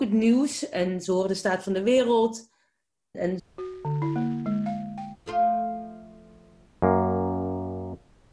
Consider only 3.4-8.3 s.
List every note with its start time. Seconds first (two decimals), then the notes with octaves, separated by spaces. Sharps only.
3.58 F#4
3.85 D3
4.02 E4
4.16 A#3
4.46 G#3
4.66 F5
4.98 G5
5.26 F3 A3 F4
6.82 F#2 A#3